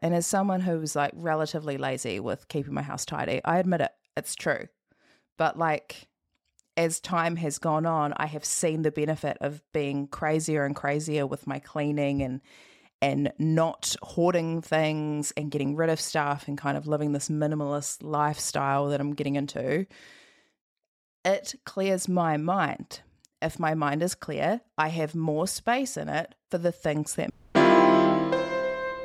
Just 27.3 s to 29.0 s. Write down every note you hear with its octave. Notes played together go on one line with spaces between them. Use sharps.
D#3 G3 C4 E4 F4
C5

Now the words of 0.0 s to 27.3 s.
And as someone who's like relatively lazy with keeping my house tidy, I admit it, it's true. But like, as time has gone on, I have seen the benefit of being crazier and crazier with my cleaning and and not hoarding things and getting rid of stuff and kind of living this minimalist lifestyle that I'm getting into, it clears my mind. If my mind is clear, I have more space in it for the things that